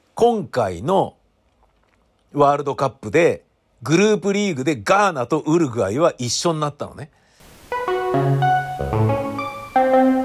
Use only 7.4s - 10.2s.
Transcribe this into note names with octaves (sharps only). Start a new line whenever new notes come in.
B4
F#4
C#3
F#5
C#2
A2
C#4
D6
C4
C4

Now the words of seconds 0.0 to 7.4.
今回のワールドカップで、グループリーグでガーナとウルグアイは一緒になったのね。